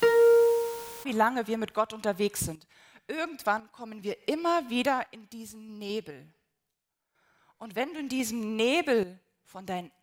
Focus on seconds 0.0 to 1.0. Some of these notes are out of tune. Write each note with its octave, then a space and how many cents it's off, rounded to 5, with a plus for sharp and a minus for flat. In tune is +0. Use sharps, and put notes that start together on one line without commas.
A#4 +0